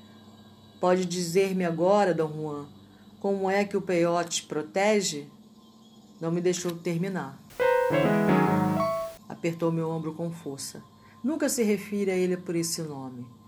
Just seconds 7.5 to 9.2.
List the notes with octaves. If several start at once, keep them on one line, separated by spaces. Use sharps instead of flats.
B4 C5 A#5
D3 E3 E4 C5 C#5
E3 G#3 B3 E4
D#3 F#3 C#4 G#4
G#2 D#3 F#3
E5 C#6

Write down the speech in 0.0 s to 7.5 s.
Pode dizer-me agora, Dom Juan, como é que o peiote protege? Não me deixou terminar.